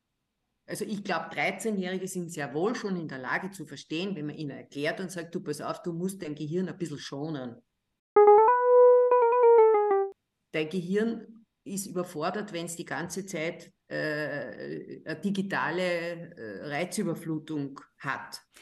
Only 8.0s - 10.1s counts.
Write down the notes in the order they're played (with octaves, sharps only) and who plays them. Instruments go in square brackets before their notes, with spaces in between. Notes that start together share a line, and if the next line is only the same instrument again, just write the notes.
[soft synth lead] G#4
G#4
A4
B4
B4
A#4
B4
A#4
A4
G#4
G4